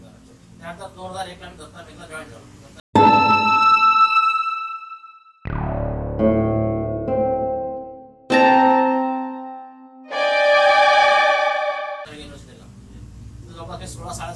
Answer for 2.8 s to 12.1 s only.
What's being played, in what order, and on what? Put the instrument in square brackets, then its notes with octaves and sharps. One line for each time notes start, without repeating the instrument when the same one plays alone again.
[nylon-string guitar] A5 [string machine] E6
[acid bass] D1
[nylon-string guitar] A2
C4
[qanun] C4 A5 A#5
[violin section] D5 D#5 G5 G#5 D6